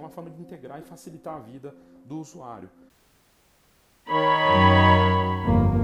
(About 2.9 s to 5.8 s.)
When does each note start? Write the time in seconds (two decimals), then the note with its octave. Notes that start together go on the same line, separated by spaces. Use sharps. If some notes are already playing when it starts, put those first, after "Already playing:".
4.10 D#3 C#5 B5
4.47 F#2 F#3
5.44 G1 F2 A#3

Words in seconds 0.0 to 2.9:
É uma forma de integrar e facilitar a vida do usuário